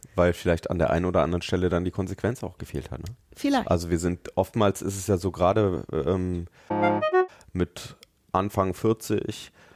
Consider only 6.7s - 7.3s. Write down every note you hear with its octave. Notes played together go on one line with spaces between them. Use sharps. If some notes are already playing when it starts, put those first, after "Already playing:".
Already playing: G#2 F3
F5
D#5
F#4